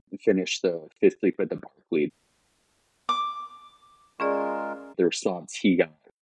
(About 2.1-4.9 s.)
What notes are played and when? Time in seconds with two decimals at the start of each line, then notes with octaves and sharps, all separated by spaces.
3.09 D6
4.20 G#3 C#4 F4 G#4 A#4 D5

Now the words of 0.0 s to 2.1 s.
finished the fifth leap at the Barkley.